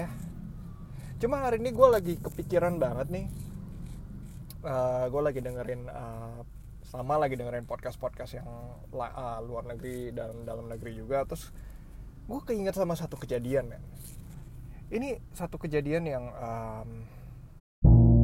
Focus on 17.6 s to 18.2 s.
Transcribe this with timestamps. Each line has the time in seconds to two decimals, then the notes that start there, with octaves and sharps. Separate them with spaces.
17.84 A#1 A#2 E3